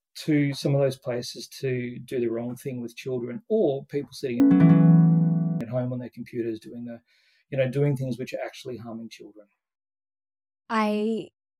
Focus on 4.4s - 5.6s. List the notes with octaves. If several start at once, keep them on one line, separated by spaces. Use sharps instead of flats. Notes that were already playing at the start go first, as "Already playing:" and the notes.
Already playing: A3 B3 C#4
F#3
E3
F#3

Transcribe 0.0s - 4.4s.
to some of those places to do the wrong thing with children or people sitting